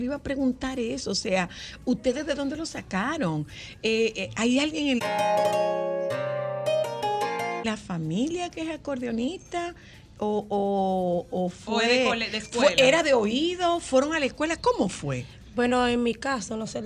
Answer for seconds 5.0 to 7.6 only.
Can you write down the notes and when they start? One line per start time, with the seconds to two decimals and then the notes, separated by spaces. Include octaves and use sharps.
5.01 F3 G#3 C#4 A#4
5.19 D#5
5.37 C#5
5.45 D#5
5.53 C#5
6.10 C3 G3 A#3
6.66 D#5
6.84 A#4
7.03 G#4
7.21 F3 A#3 C#4 F4
7.39 F4